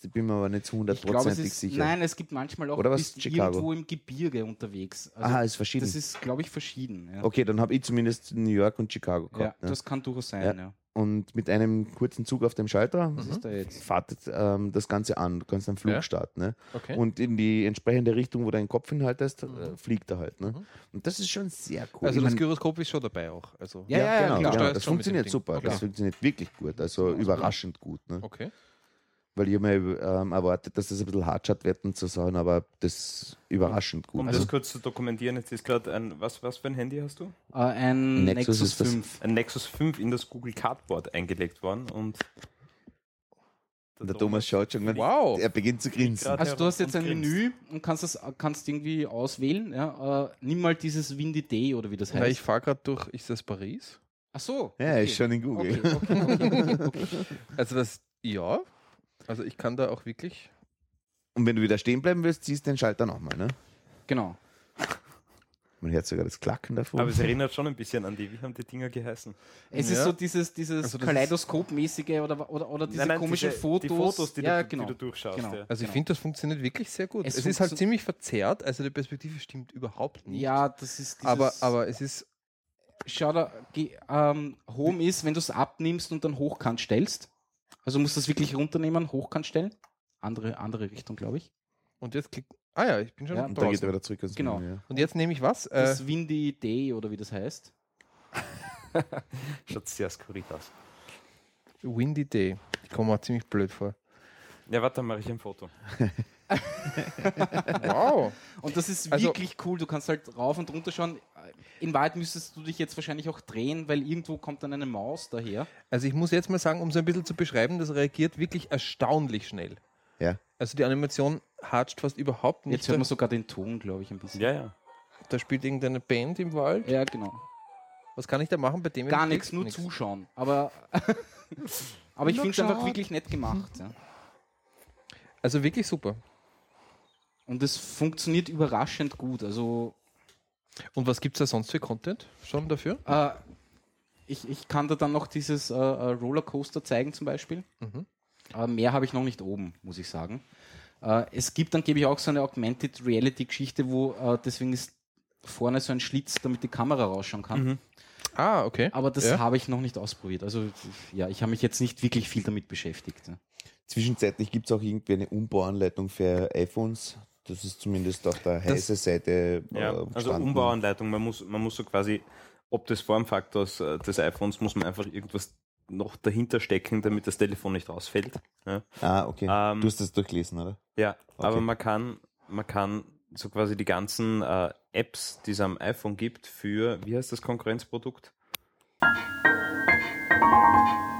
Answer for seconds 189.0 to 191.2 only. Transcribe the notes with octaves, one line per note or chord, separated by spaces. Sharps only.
F6 G#6
G6 A#6
G#6 C7
G6 A#6
A#5 C#6
G#5 C6
A#5 C#6
G#5 C6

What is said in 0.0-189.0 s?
Ich bin mir aber nicht zu hundertprozentig sicher. nein, es gibt manchmal auch Oder was? irgendwo im Gebirge unterwegs. Also Aha, ist verschieden. Das ist, glaube ich, verschieden. Ja, Okay, dann habe ich zumindest New York und Chicago ja gehabt. ne? das kann durchaus sein. Ja. Ja. Und mit einem kurzen Zug auf dem Schalter da jetzt? fahrt ähm, das Ganze an. Du kannst einen Flug Ja. starten. Ne? Okay. Und in die entsprechende Richtung, wo dein Kopf hinhaltest, äh, fliegt er halt. Ne? Mhm. Und das ist schon sehr cool. also Ich das Gyroskop ist schon dabei auch. Also, Ja, ja, ja, genau, genau. Das funktioniert super. Okay. Das funktioniert wirklich gut. Also überraschend gut. Ne? Okay. Weil ich habe mir ähm, erwartet, dass das ein bisschen Hardshot wird und so Sachen, aber das überraschend gut. Um Also, das kurz zu dokumentieren, jetzt ist gerade ein, was, was für ein Handy hast du? Äh, ein Nexus Nexus, ist das. 5. Ein Nexus 5 in das Google Cardboard eingelegt worden und der Thomas schaut schon, Wow. er beginnt zu grinsen. Also du hast jetzt ein grinst. Menü und kannst das kannst irgendwie auswählen. Ja? Äh, nimm mal dieses Windy Day oder wie das Na, ich heißt. fahre gerade durch, ist das Paris? Ach so. Ja, okay. ist schon in Google. Okay, okay, okay, okay, okay. Also das, ja. Also ich kann da auch wirklich. Und wenn du wieder stehen bleiben willst, ziehst du den Schalter nochmal. Ne? Genau. Man hört sogar das Klacken davon. Aber es erinnert schon ein bisschen an die, wie haben die Dinger geheißen? Es Ja. ist so dieses, dieses Also Kaleidoskop-mäßige oder, oder, oder diese Nein, nein, komischen diese- Fotos. Die Fotos, die, ja, du, genau. die du durchschaust. Genau. Ja. Also ich Genau. finde, das funktioniert wirklich sehr gut. Es Es, ist halt ziemlich verzerrt, also die Perspektive stimmt überhaupt nicht. Ja, das ist dieses, aber, aber es ist. schau da, ähm, Home ist, wenn du es abnimmst und dann hochkant stellst. Also musst du es wirklich runternehmen, hochkant stellen. Andere, andere Richtung, glaube ich. Und jetzt klick. Ah ja, ich bin schon Ja, und dann geht er draußen. wieder zurück. ans Genau. Menü, ja. Und jetzt nehme ich was? Äh, Das Windy Day oder wie das heißt. Schaut sehr skurril aus. Windy Day. Ich komme mir ziemlich blöd vor. Ja, warte, dann mache ich ein Foto. Wow. Und das ist Also- wirklich cool. Du kannst halt rauf und runter schauen. In Wahrheit müsstest du dich jetzt wahrscheinlich auch drehen, weil irgendwo kommt dann eine Maus daher. Also ich muss jetzt mal sagen, um so ein bisschen zu beschreiben, das reagiert wirklich erstaunlich schnell. Ja. Also die Animation hatscht fast überhaupt nicht. Jetzt hört man sogar den Ton, glaube ich, ein bisschen. Ja, ja. da spielt irgendeine Band im Wald. Ja, genau. Was kann ich da machen bei dem? Gar ich nichts, nur Nix. zuschauen. Aber, aber ich finde es einfach wirklich nett gemacht. Ja. Also wirklich super. Und es funktioniert überraschend gut. Also Und was gibt's da sonst für Content schon dafür? äh, ich, ich kann da dann noch dieses äh, äh, Rollercoaster zeigen zum Beispiel. Mhm. Äh, mehr habe ich noch nicht oben, muss ich sagen. Äh, es gibt dann, gebe ich auch so eine Augmented Reality Geschichte, wo äh, deswegen ist vorne so ein Schlitz, damit die Kamera rausschauen kann. Mhm. Ah, okay. Aber das Ja. habe ich noch nicht ausprobiert. Also ja, ich habe mich jetzt nicht wirklich viel damit beschäftigt. Zwischenzeitlich gibt es auch irgendwie eine Umbauanleitung für iPhones. Das ist zumindest auf der heiße Seite. äh, Ja, also. Umbauanleitung, man muss, man muss so quasi, ob des Formfaktors äh, des iPhones, muss man einfach irgendwas noch dahinter stecken, damit das Telefon nicht ausfällt. Ja, Ah, okay. Ähm, du hast das durchlesen, oder? ja Okay. aber man kann, man kann so quasi die ganzen äh, Apps, die es am iPhone gibt, für, wie heißt das Konkurrenzprodukt?